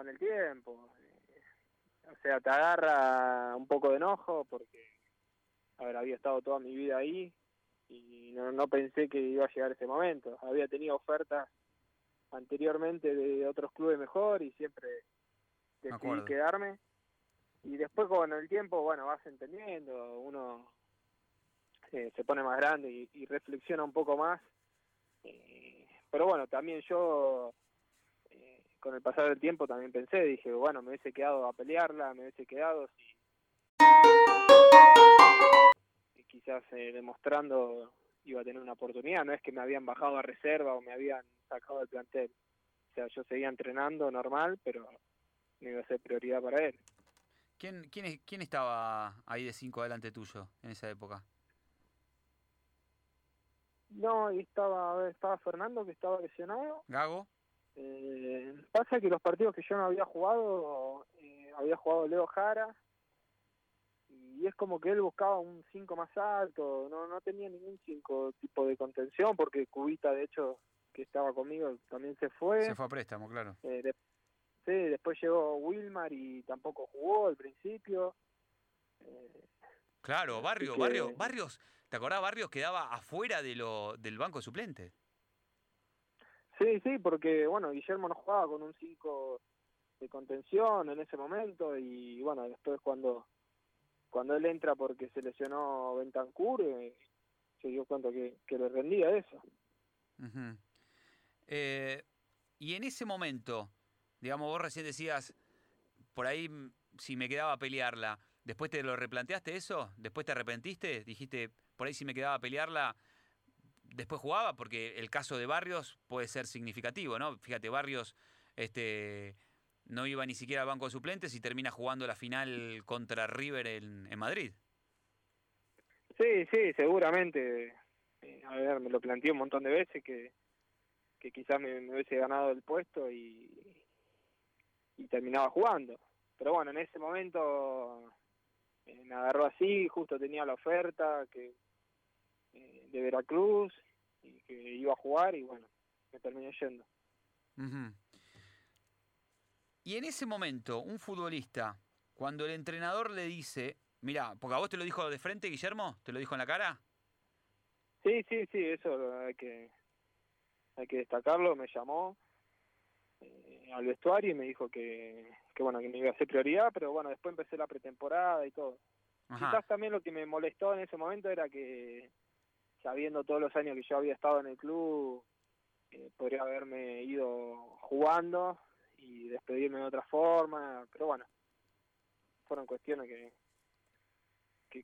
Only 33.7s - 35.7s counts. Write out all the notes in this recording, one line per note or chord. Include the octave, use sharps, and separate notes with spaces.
D#4
A#4
G4
C#5
D#4
A#4
G4 C6
C#5
B5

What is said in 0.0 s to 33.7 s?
con el tiempo. O sea, te agarra un poco de enojo porque, a ver, había estado toda mi vida ahí y no, no pensé que iba a llegar ese momento. Había tenido ofertas anteriormente de otros clubes mejor y siempre decidí quedarme. Y después con el tiempo, bueno, vas entendiendo, uno eh, se pone más grande y, y reflexiona un poco más. Eh, pero bueno, también yo eh, con el pasar del tiempo también pensé, dije, bueno, me hubiese quedado a pelearla, me hubiese quedado si